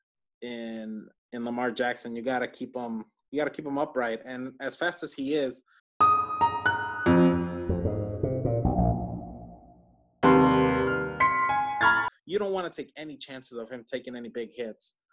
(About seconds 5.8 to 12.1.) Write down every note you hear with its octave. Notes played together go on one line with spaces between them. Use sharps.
D#6
A#5
F#6
F2
F2
G#2
C3
A#2
B1
A#1
D#2 C3 G3 B4 A5 C6
F6
C6 B6 C#7
G#5
A#5 B5 C#6 F6 G#6 A6